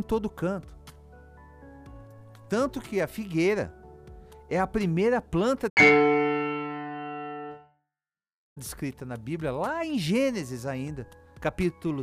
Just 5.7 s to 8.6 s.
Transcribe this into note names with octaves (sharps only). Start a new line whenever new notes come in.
D3 G#6 C7 C#7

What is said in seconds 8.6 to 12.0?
descrita na Bíblia, lá em Gênesis ainda, capítulo